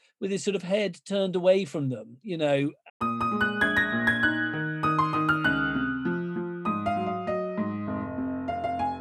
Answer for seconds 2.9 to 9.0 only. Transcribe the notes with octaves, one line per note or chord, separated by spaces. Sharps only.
A#2 D#6
D#6
G#3
F#6
A#1 G#6
A#6
A#2
G#6
D#4 F#6
D#3
D#3 D#6
C6
D#3 D#6
F6
C#2 F#6
C3
F3
F3
G#2 D#6
F5
F#3
F5
F#3 D#5
G#2
F1
C3
F1 F5
F5
C3 G#5